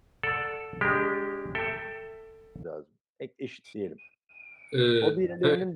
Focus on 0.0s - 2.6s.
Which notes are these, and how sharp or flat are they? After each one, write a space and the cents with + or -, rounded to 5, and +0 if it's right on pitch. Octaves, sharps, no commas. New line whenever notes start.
A4 +0 D5 +0 F#5 -15
G#3 -20 D4 -35 G4 +0
A4 +15 E5 +5 G5 +0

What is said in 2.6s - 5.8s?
lazım. Ek eşitleyelim. Ee, O birilerinin